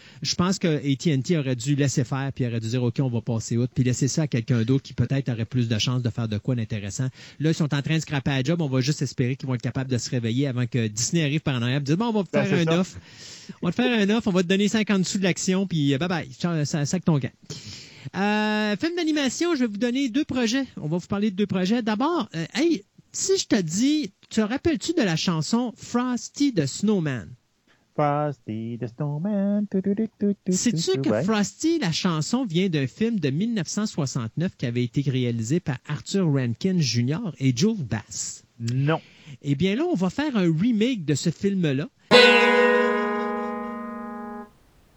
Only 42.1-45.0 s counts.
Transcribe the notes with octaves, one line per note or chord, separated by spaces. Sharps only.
G#3 A#3 B4